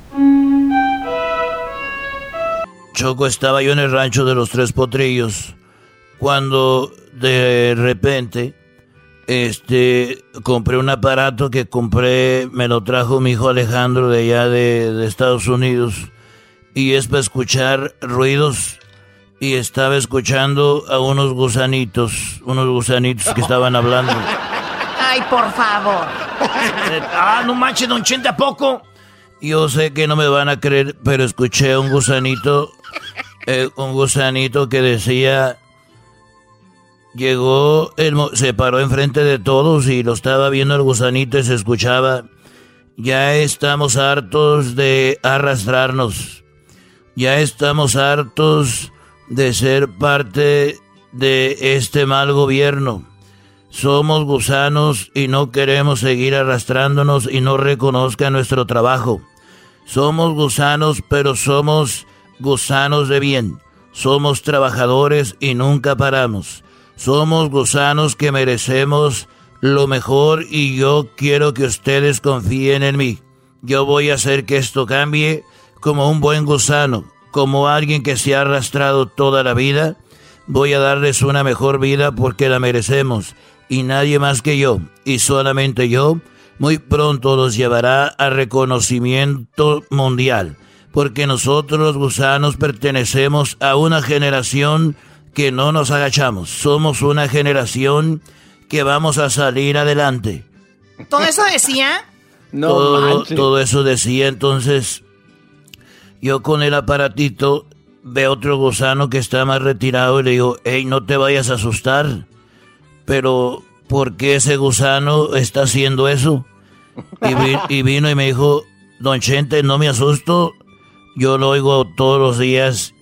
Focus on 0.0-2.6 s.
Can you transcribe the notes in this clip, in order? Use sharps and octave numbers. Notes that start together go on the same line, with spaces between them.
C#4
G5
B4 E5
C#5
E5